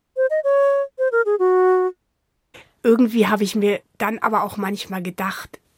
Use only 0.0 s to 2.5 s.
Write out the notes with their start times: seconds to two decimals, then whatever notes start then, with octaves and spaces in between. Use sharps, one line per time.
0.17 C5
0.30 D#5
0.44 C#5
0.99 C5
1.12 A#4
1.26 G#4
1.39 F#4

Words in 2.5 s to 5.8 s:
irgendwie habe ich mir dann aber auch manchmal gedacht,